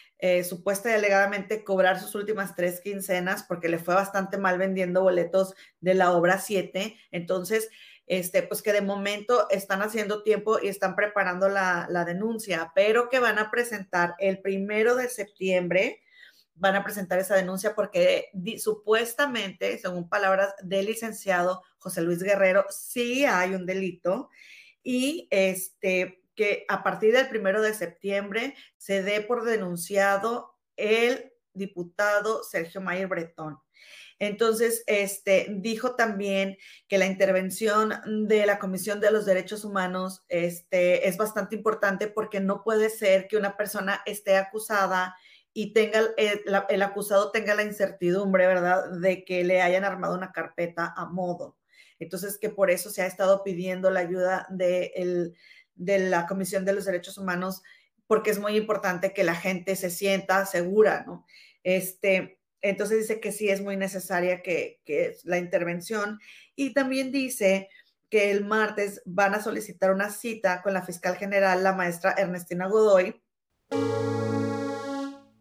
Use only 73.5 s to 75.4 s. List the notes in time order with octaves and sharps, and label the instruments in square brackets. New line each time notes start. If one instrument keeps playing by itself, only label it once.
[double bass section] A2 [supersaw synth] C#4 [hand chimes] A4 A#4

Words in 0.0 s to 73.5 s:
eh, supuesta y alegadamente cobrar sus últimas tres quincenas porque le fue bastante mal vendiendo boletos de la obra 7. Entonces, este, pues que de momento están haciendo tiempo y están preparando la, la denuncia, pero que van a presentar el primero de septiembre van a presentar esa denuncia porque supuestamente, según palabras del licenciado José Luis Guerrero, sí hay un delito y este que a partir del primero de septiembre se dé por denunciado el diputado Sergio Mayer Bretón. Entonces, este, dijo también que la intervención de la Comisión de los Derechos Humanos este, es bastante importante porque no puede ser que una persona esté acusada y tenga el, el acusado tenga la incertidumbre, ¿verdad?, de que le hayan armado una carpeta a modo. Entonces, que por eso se ha estado pidiendo la ayuda de, de la Comisión de los Derechos Humanos, porque es muy importante que la gente se sienta segura, ¿no? Este, entonces dice que sí es muy necesaria que, que la intervención y también dice que el martes van a solicitar una cita con la fiscal general, la maestra Ernestina Godoy,